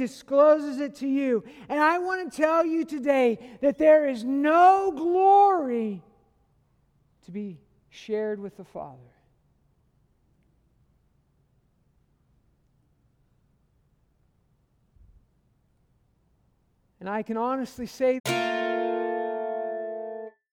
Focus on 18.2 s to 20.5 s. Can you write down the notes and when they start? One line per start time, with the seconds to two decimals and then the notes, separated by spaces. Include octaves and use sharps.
18.26 A3 A#3 F4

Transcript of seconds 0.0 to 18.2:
discloses it to you. And I want to tell you today that there is no glory to be shared with the Father. And I can honestly say